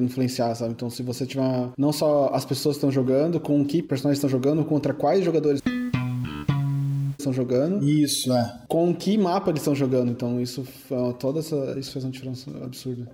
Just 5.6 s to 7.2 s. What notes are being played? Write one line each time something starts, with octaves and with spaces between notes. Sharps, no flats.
B3
B2
D2
C#3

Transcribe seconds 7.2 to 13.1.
estão jogando, Isso, é. com que mapa eles estão jogando. Então, isso fa- toda essa isso faz uma diferença absurda.